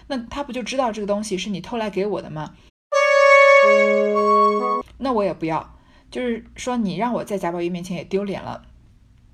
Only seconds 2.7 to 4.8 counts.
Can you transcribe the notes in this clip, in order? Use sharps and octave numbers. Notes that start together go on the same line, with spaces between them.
C#5 D5
G#3
C#6
B3